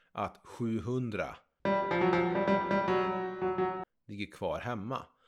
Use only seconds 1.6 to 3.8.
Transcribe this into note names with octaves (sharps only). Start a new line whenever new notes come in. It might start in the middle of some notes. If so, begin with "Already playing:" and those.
G3
F3
F#3
F3
G3
G3
G3
F#3
F#3
F#3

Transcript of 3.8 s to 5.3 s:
ligger kvar hemma.